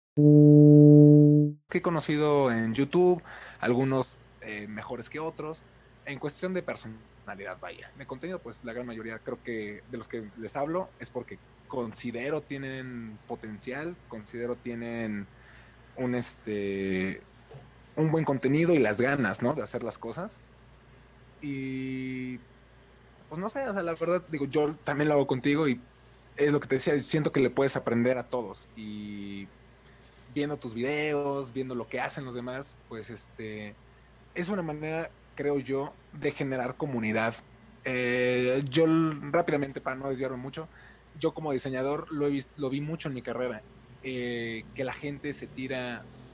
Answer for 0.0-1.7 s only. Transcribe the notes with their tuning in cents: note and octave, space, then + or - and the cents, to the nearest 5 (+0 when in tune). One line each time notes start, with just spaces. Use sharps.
D3 +15